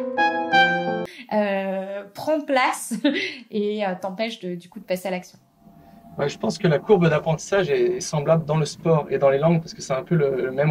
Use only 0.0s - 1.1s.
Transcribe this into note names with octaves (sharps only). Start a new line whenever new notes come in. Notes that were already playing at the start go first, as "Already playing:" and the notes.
Already playing: B3 C4
E4 G#5
F3 G5
A3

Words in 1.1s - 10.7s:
euh, prend place et euh, t'empêche du coup de passer à l'action. Je pense que la courbe d'apprentissage est semblable dans le sport et dans les langues parce que c'est un peu le, même.